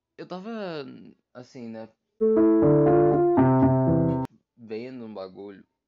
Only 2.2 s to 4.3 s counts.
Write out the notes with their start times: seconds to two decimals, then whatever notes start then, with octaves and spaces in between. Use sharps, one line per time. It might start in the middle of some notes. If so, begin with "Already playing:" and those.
Already playing: A3
2.36 E4
2.62 D3
2.86 F4
3.12 F4
3.37 C3
3.62 C3
3.87 E2